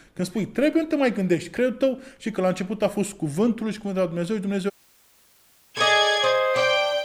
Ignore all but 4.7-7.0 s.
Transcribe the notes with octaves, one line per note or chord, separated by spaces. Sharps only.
G#4 A4 D5 D#5 G#6
C5 D#5
D4 G5